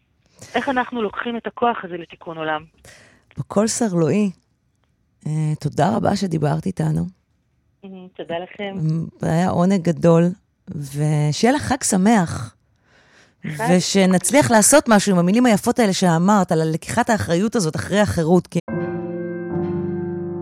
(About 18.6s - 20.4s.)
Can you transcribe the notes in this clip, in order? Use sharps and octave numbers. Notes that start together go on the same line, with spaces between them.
A2 F3 C5
G2 D3 F3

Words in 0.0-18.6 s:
איך אנחנו לוקחים את הכוח הזה לתיקון עולם? בקול סרלואי, אה, תודה רבה שדיברת איתנו. אה, תודה לכם. היה עונג גדול, ושיהיה לך חג שמח. ושנצליח לעשות משהו עם המילים היפות האלה שאמרת, על לקיחת האחריות הזאת אחרי החירות, כי